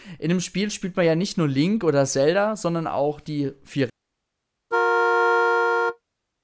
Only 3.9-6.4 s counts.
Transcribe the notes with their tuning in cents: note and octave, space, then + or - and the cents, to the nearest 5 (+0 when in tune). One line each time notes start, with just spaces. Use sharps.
F4 +45 A#4 +0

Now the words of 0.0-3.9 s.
In dem Spiel spielt man ja nicht nur Link oder Zelda, sondern auch die vier